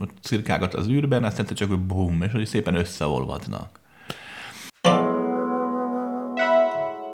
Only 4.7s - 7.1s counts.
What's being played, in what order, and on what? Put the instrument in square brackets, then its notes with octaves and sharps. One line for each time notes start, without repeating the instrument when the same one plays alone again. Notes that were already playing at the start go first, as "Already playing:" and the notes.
[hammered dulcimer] A2 F#3 G#3 [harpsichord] F3 D5 [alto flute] B3
[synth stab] E5 F#5 B5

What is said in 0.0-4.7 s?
cirkágat az űrben, aztán csak hogy bum, és hogy szépen összeolvadnak.